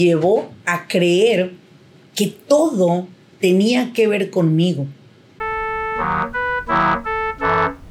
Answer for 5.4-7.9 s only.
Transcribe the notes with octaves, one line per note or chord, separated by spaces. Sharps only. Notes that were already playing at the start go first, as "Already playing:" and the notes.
Already playing: A4
D#2 D#3 F#3
B4
D#2 D#3 F#3 E4
A4
F#2 E3 A4